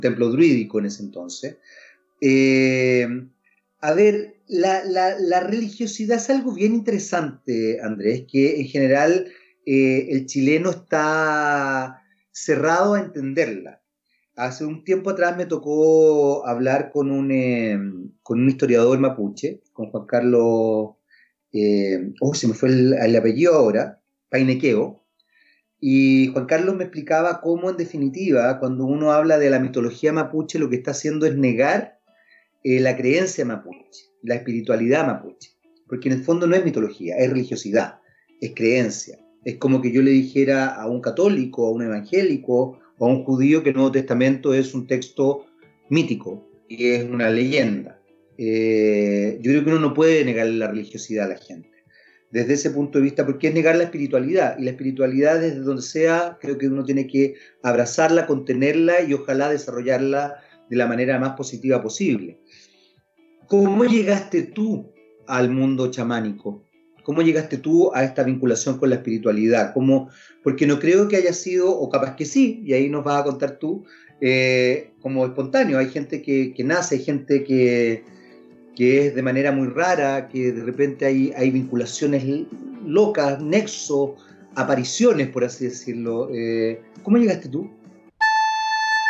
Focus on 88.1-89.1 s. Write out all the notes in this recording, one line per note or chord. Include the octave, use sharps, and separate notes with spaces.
A5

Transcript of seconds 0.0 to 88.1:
templo druídico en ese entonces. Eh, a ver, la, religiosidad es algo bien interesante, Andrés, que en general eh, el chileno está cerrado a entenderla. Hace un tiempo atrás me tocó hablar con un, eh, con un historiador mapuche, con Juan Carlos eh, oh, se me fue el, apellido ahora, Painequeo, y Juan Carlos me explicaba cómo en definitiva, cuando uno habla de la mitología mapuche, lo que está haciendo es negar eh, la creencia mapuche, la espiritualidad mapuche, porque en el fondo no es mitología, es religiosidad, es creencia. Es como que yo le dijera a un católico, a un evangélico o un judío que el Nuevo Testamento es un texto mítico y es una leyenda. Eh, yo creo que uno no puede negar la religiosidad a la gente. Desde ese punto de vista, porque es negar la espiritualidad. Y la espiritualidad, desde donde sea, creo que uno tiene que abrazarla, contenerla y ojalá desarrollarla de la manera más positiva posible. ¿Cómo llegaste tú al mundo chamánico? ¿Cómo llegaste tú a esta vinculación con la espiritualidad? ¿Cómo, porque no creo que haya sido, o capaz que sí, y ahí nos vas a contar tú, eh, como espontáneo. Hay gente que, nace, hay gente que, que, es de manera muy rara, que de repente hay, hay vinculaciones locas, nexos, apariciones, por así decirlo. Eh, ¿Cómo llegaste tú